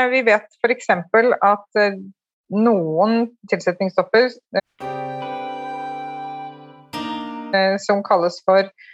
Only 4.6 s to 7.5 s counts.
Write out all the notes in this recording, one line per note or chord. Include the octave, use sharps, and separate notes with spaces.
C#3 C4 G4 D5 G5
D3 B4
A#3 D4 D#4 A#5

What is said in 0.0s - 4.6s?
vi vet f.eks. at noen tilsetningsstoffer